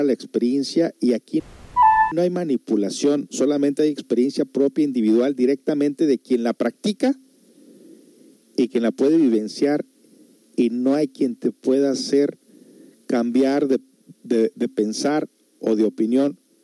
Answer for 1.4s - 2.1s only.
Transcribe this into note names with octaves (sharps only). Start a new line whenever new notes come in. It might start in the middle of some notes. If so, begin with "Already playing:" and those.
B5
A5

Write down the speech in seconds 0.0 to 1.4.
a la experiencia y aquí